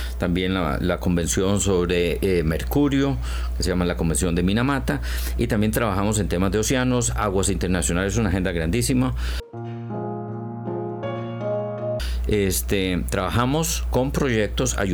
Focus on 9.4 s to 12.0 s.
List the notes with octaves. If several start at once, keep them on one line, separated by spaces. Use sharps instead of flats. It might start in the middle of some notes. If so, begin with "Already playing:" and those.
Already playing: A#4
A#2
F3 G#3
A#2
F3 G#3
A#2 C#5
G#3 D#5
A#2 D#5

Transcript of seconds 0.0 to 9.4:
también la, convención sobre eh, Mercurio, que se llama la Convención de Minamata, y también trabajamos en temas de océanos, aguas internacionales, una agenda grandísima.